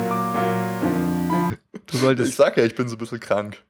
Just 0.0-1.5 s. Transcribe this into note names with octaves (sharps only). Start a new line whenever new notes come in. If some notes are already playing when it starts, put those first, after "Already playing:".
Already playing: A#2 F#3 A#3
D6
A#2 F#3 A#3
F2 D3 F3
D3 F3 B5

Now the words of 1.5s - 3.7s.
Du Ich solltest. sag ja, ich bin so ein bisschen krank.